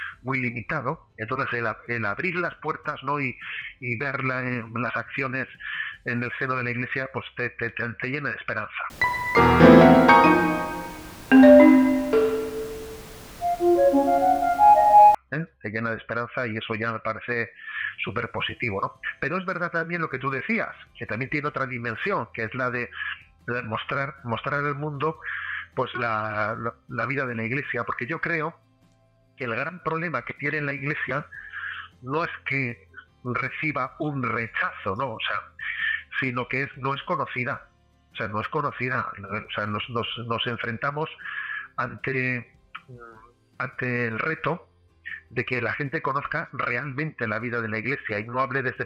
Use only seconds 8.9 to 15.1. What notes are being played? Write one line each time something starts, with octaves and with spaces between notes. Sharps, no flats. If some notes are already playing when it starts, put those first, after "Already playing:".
B5 B6
E2 B2 A#4 D6 C7
E3 F3 A3 B3 C4 E4
C4 A#4 E5 F#5
G#5 A#5 C#6 D#6 G6 C#7
F3 D#4 D#7
C4
D5
D#4
A4
F5
F4
C#5
C#4
F5
F#5
F5
G#5
D#5
G#5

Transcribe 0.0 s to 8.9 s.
muy limitado. Entonces el, abrir las puertas ¿no? y, y ver las acciones en el seno de la iglesia, pues te, te, te llena de esperanza,